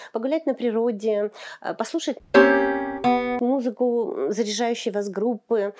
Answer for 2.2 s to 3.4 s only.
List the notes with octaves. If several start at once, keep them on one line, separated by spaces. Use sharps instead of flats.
A#3 C4 C#4 G4
B3